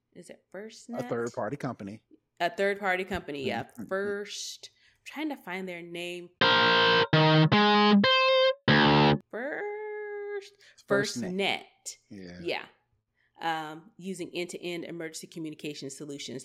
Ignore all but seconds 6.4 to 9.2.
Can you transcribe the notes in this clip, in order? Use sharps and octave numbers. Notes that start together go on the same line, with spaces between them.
A#4 C5
D#3
G#3
C5
D2